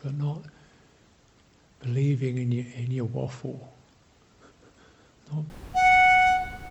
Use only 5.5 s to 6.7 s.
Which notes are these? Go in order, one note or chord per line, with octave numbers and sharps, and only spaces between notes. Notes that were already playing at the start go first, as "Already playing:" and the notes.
F#5